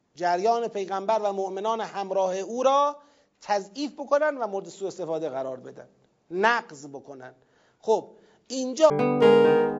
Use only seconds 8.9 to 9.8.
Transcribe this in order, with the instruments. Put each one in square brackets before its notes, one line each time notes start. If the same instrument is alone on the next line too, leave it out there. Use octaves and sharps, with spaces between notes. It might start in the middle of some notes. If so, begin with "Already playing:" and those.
Already playing: [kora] D3 G3 D4
B3
[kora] G#3 [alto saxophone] A#4
[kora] D#3